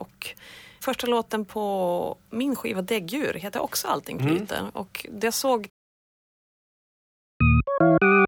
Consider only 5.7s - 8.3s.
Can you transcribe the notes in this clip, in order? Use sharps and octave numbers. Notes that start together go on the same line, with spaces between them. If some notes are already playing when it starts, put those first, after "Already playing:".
D#2 A#2 D#6
C#5
E3 E4 C#5 F5
G3 G4 F#5 D6 D#6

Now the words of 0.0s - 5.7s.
Och första låten på min skiva Däggdjur heter också Allting flyter. Och det jag såg